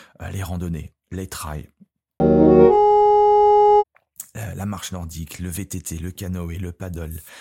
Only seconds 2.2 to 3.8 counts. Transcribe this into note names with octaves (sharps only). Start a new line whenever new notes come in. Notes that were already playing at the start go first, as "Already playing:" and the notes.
Already playing: D#2 D#3 F#3
D#4
F#4
A#4
G#4